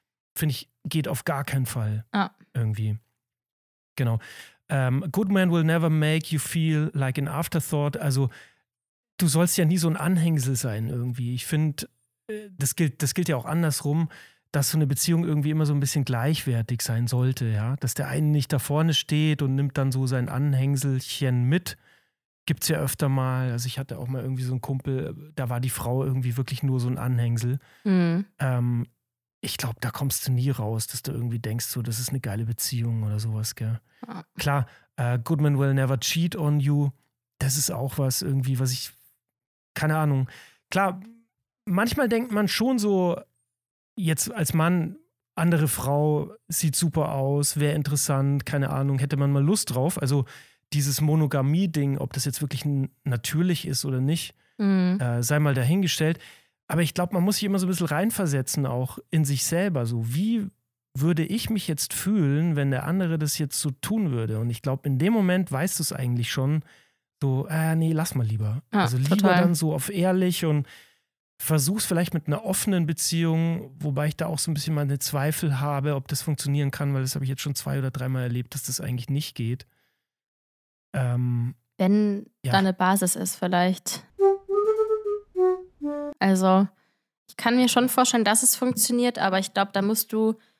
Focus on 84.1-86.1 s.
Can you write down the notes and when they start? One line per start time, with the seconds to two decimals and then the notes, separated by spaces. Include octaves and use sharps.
84.19 G4
84.49 G4
84.54 G#4
84.65 A4
84.77 A4
84.88 A4
85.05 G#4
85.36 F#4
85.82 D4